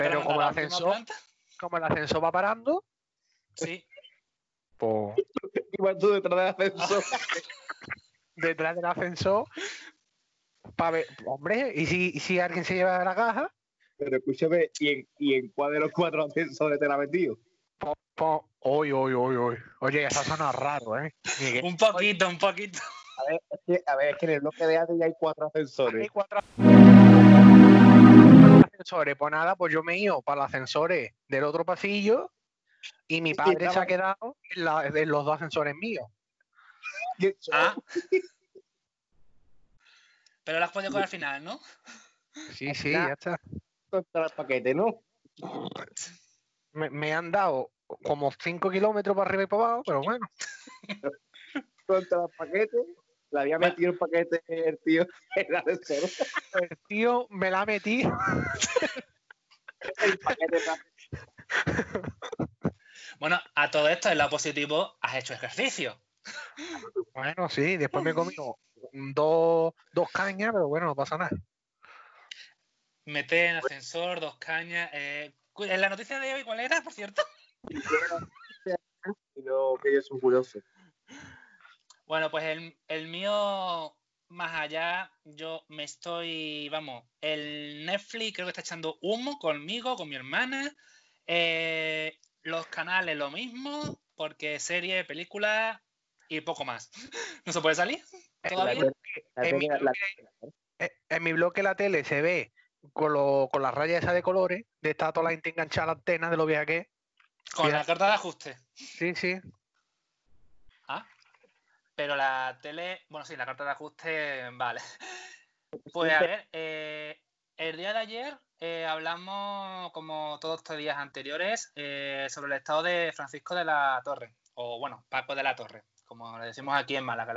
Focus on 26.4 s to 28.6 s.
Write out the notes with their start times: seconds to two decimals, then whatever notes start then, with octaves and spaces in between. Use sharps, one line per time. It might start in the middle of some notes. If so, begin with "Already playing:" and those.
26.56 A#2 G3 B3 D#4
28.17 C3 E3 G#3 C4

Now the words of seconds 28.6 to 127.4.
ascensores. Pues nada, pues yo me he ido para los ascensores del otro pasillo y mi padre se ha quedado en, la- en los dos ascensores míos. Ah. Pero lo has podido coger al final, ¿no? Sí, sí, ya está. Contra el paquete, ¿no? Me, me han dado como cinco kilómetros para arriba y para abajo, pero bueno. Contra el paquete. Le había metido el paquete el tío en el ascensor. El tío me la metí. El paquete Bueno, a todo esto, en lo positivo, has hecho ejercicio. Bueno, sí, después me he comido dos, dos cañas, pero bueno, no pasa nada. Meter en ascensor, dos cañas. eh, ¿En la noticia de hoy cuál era, por cierto? y no, que ellos son curiosos. Bueno, pues el, el mío, más allá, yo me estoy, vamos, el Netflix creo que está echando humo conmigo, con mi hermana. eh, los canales lo mismo, porque serie, película y poco más. ¿No se puede salir? ¿Todavía? La En mi, tele- la- en mi bloque la tele se ve con, lo- con las rayas esas de colores, de estar toda la gente enganchada a la antena de lo vieja que es. Con la carta de ajuste. Sí, sí. Ah, pero la tele, bueno, sí, la carta de ajuste, vale. Pues a ver, eh, el día de ayer eh, hablamos, como todos estos días anteriores, eh, sobre el estado de Francisco de la Torre, o bueno, Paco de la Torre, como le decimos aquí en Málaga, el